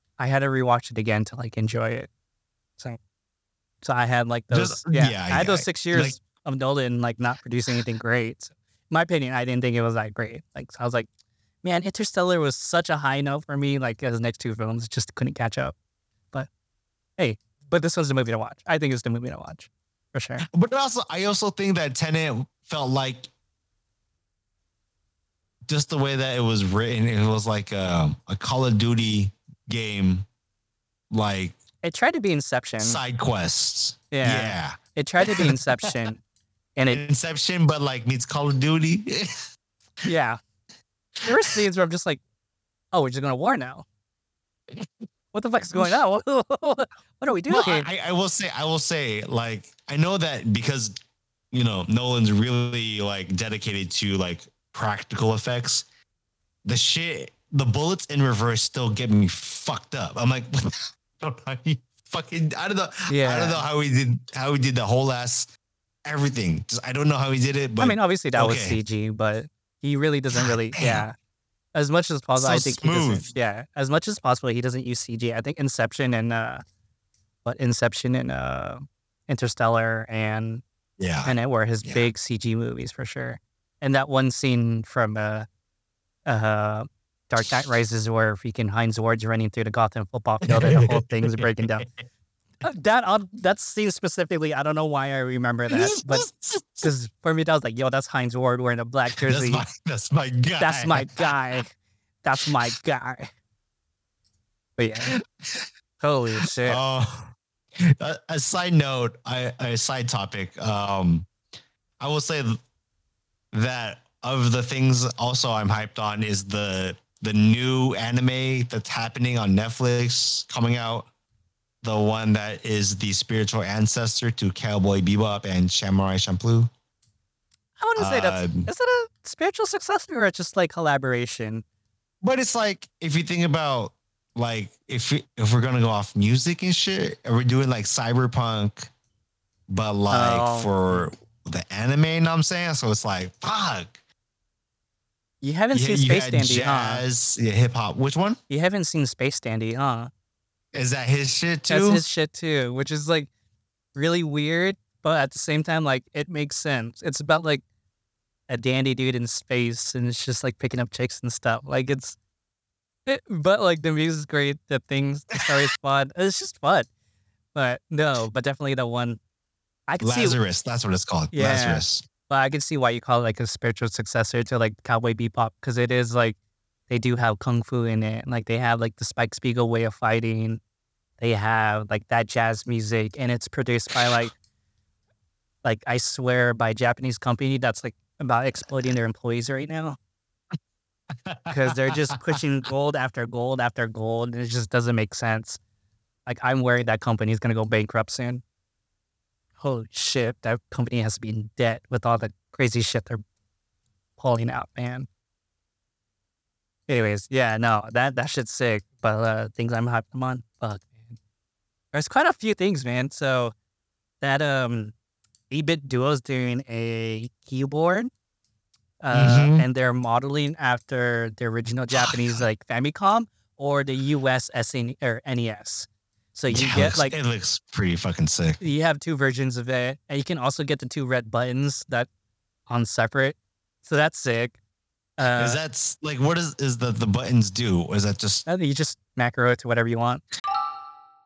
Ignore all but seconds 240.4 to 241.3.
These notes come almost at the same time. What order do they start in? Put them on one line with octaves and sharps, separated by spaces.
D6 G5 G#5 E6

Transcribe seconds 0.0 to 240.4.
I had to rewatch it again to like enjoy it. So, so I had like those. Just- yeah, yeah, I had those six years Like- of Nolan like not producing anything great. So, my opinion, I didn't think it was that great. Like, so I was like, man, Interstellar was such a high note for me. Like, his next two films just couldn't catch up. But hey, but this was the movie to watch. I think it's the movie to watch for sure. But also, I also think that Tenet felt like just the way that it was written. It was like a, a Call of Duty game, like It tried to be Inception. side quests. Yeah. yeah. It tried to be Inception, and it Inception, but like meets Call of Duty. Yeah. There were scenes where I'm just like, oh, we're just going to war now. What the fuck is going on? What, are we doing? No, I, I will say, I will say, like, I know that because you know Nolan's really like dedicated to like practical effects. The shit, the bullets in reverse still get me fucked up. I'm like, I don't know how he fucking. I don't know. Yeah. I don't know how he did how he did the whole ass everything. Just I don't know how he did it. But I mean, obviously that was. CG, but he really doesn't God really. damn. Yeah. As much as possible, So I think he doesn't. Yeah, as much as possible, he doesn't use CG. I think Inception and uh, what Inception and uh, Interstellar and yeah, and it were his Yeah. big CG movies for sure. And that one scene from uh, uh, Dark Knight Rises where freaking Hines Ward's running through the Gotham football field and the whole thing's breaking down. Uh, That that scene specifically, I don't know why I remember that, but because for me that was like, yo, that's Hines Ward wearing a black that's jersey. my that's my guy. That's my guy. That's my guy. But yeah, holy shit. Oh, a, a side note, I, a side topic. Um, I will say that of the things also I'm hyped on is the the new anime that's happening on Netflix coming out. The one that is the spiritual ancestor to Cowboy Bebop and Samurai Champloo. I wouldn't say that's um, is it a spiritual successor or just like collaboration? But it's like if you think about like if we, if we're gonna go off music and shit, are we doing like cyberpunk, but like Oh. for the anime? You know what I'm saying? So it's like fuck. You haven't You, seen Space Dandy, huh? yeah, hip hop. Which one You haven't seen Space Dandy, huh? Is that? His shit too. That's his shit too, which is like really weird, but at the same time, like it makes sense. It's about like a dandy dude in space, and it's just like picking up chicks and stuff. Like it's, it, but like the music's great. The things, the story's fun. It's just fun. But no, but definitely the one I can see. Lazarus. That's what it's called. Yeah. Lazarus. But I can see why you call it like a spiritual successor to like Cowboy Bebop because it is like they do have kung fu in it. Like they have like the Spike Spiegel way of fighting. They have like that jazz music, and it's produced by like like I swear by a Japanese company that's like about exploiting their employees right now because they're just pushing gold after gold after gold, and it just doesn't make sense. Like I'm worried that company is gonna go bankrupt soon. Holy shit, that company has to be in debt with all the crazy shit they're pulling out, man. Anyways, yeah, no, that that shit's sick. But uh things I'm hyped on, fuck. There's quite a few things, man. So that um, 8BitDo's doing a keyboard, uh, Mhm. and they're modeling after the original Japanese like Famicom or the US SN or NES. So you Yeah, get looks- like it looks pretty fucking sick. you have two versions of it, and you can also get the two red buttons that on separate. So that's sick. Uh, is that like what is is the the buttons do? Or is that just you just macro it to whatever you want.